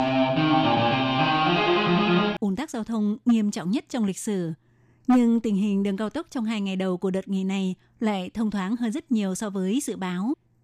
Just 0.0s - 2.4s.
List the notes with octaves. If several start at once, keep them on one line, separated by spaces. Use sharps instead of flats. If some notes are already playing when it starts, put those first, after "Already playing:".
Already playing: C3
D#3
C3
A#2
A#2
C3
D#3
F3
G#3
F3
G#3
F3
G#3
F3
G#3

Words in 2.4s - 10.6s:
ùn tắc giao thông nghiêm trọng nhất trong lịch sử. Nhưng tình hình đường cao tốc trong hai ngày đầu của đợt nghỉ này lại thông thoáng hơn rất nhiều so với dự báo.